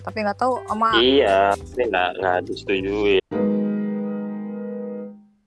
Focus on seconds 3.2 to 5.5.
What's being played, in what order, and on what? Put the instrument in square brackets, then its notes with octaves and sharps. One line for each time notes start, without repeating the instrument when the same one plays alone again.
[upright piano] D#3 F#3 G#3 B3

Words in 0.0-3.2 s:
tapi nggak tahu sama iya ini nggak nggak disetujuin